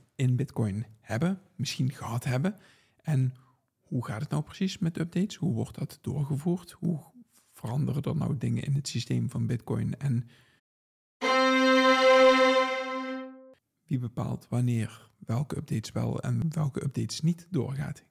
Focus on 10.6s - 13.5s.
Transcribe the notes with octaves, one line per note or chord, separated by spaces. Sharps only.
C4 C5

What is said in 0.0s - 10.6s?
in Bitcoin hebben, misschien gehad hebben. En hoe gaat het nou precies met updates? Hoe wordt dat doorgevoerd? Hoe veranderen er nou dingen in het systeem van Bitcoin? En